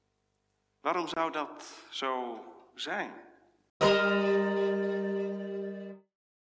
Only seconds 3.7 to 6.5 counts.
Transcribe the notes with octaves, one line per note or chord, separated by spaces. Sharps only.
G3 A#4 D#5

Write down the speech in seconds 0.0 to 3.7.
Waarom zou dat zo zijn?